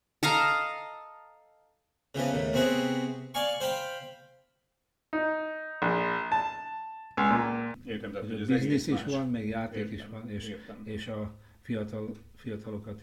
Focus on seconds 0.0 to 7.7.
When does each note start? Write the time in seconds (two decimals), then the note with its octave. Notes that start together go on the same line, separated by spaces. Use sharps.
0.23 A4 D#5 F5 A#5
2.15 C#3 E3 F3 B3
2.31 D#2 A2
2.53 C3 B3 C4 F#4 G#4
3.34 D5 F5 G#5 C#6
3.60 C5 F5 G5 B5
5.13 D#4
5.82 A#1
6.32 A5
7.17 C#2
7.30 A#2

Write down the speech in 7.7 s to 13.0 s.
Értem, tehát, hogy az biznisz is más. van, meg játék értem, is van, és, és a fiatal, fiatalokat